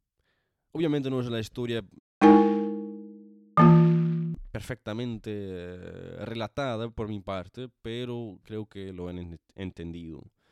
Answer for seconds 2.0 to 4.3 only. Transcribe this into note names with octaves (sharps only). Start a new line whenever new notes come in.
G#3 D#4 E4 A#4 G#5
E3 A#3 F4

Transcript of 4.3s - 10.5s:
perfectamente eh, relatada por mi parte, pero creo que lo han entendido.